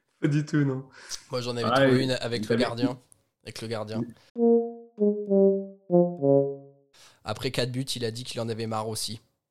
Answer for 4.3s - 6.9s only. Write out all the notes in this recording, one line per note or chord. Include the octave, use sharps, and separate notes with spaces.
A#3
G#3
G3
F3
C#3